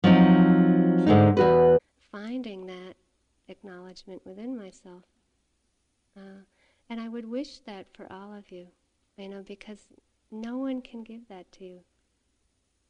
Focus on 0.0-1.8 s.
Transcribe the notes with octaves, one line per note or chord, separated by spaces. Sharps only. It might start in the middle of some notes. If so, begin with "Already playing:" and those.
F3 F#3 C4 D#4
G#2 D3 G#3 D#4
E2 F#4 B4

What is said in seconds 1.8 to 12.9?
finding that acknowledgement within myself. Uh, and I would wish that for all of you, you know, because no one can give that to you.